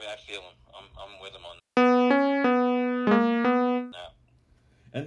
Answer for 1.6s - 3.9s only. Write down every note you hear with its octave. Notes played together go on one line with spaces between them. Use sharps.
B3
C#4
B3
G#3
A#3
B3